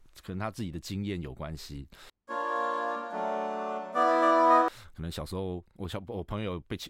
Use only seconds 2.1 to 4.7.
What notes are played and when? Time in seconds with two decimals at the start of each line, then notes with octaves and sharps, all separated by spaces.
2.28 A#3 D4 F4 C#5
3.11 F#3 A3 D4
3.94 B3 E4 D5
4.22 D5
4.50 D#5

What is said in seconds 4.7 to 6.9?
可能小时候我小我朋友被